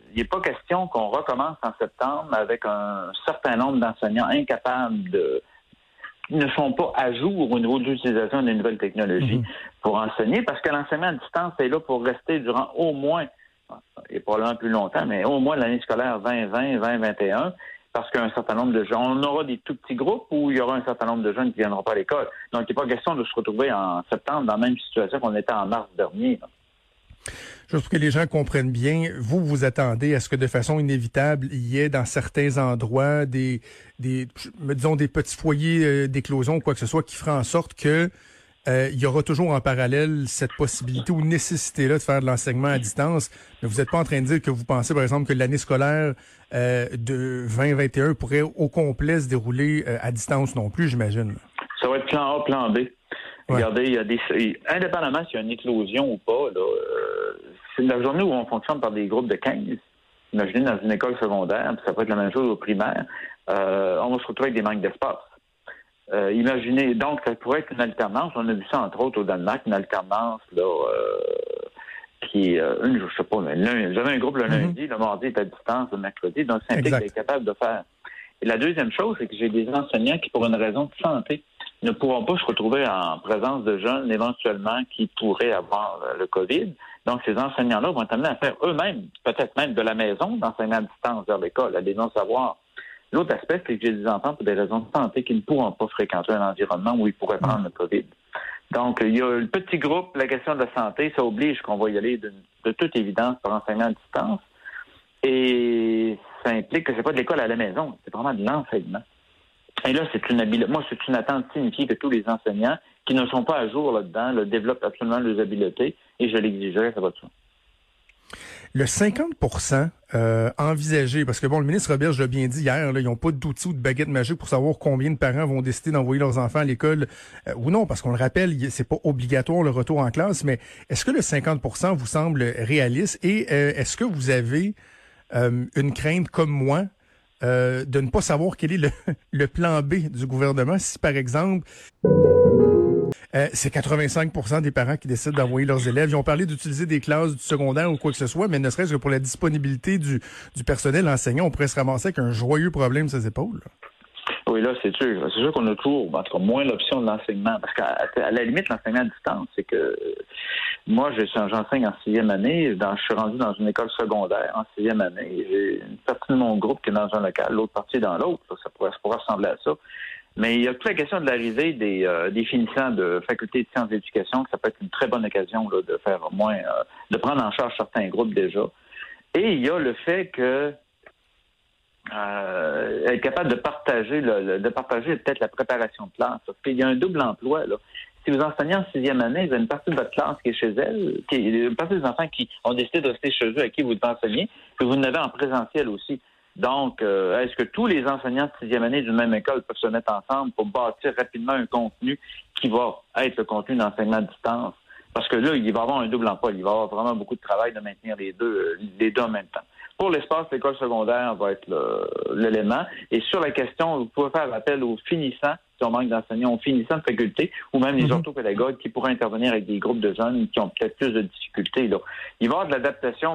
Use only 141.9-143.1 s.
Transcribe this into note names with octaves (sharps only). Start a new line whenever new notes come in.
F#1 F#2 D#3 G3 B4
B4
F#1 E2 B2 G3 A#4
G#4
F4
C3 E3